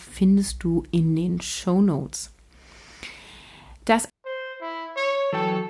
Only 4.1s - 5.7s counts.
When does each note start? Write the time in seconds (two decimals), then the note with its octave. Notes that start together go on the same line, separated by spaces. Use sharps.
4.25 C5
4.61 E4
4.97 C#5
5.32 E3 F#3 A4 G5